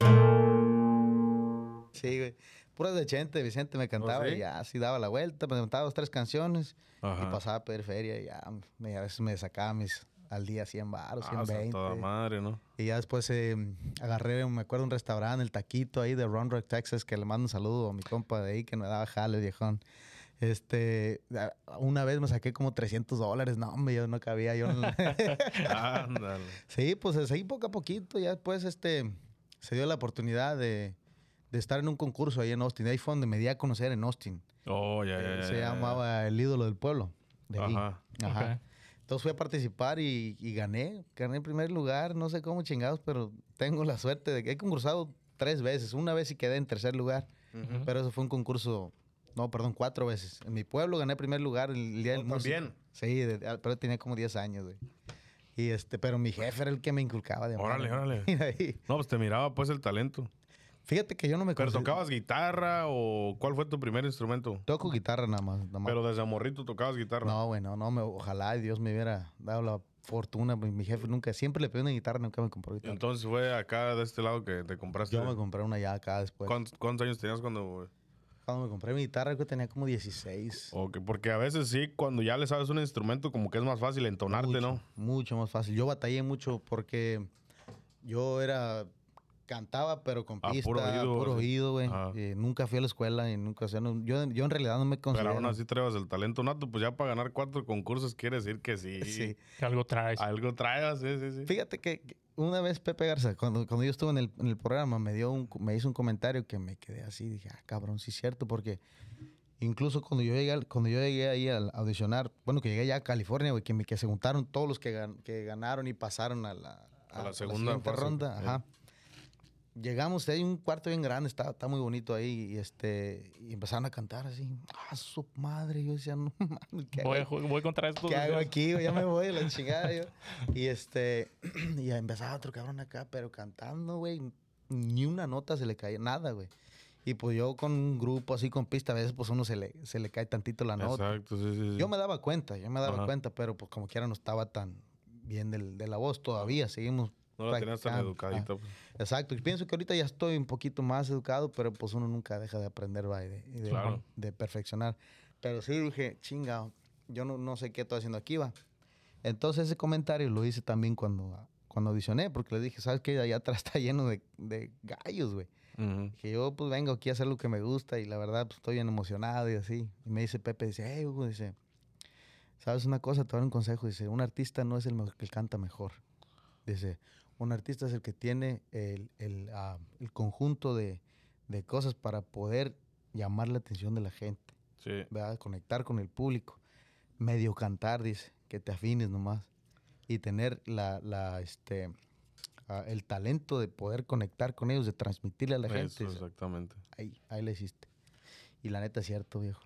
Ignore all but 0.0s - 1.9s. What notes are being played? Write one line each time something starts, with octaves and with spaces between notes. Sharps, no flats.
A#2 A3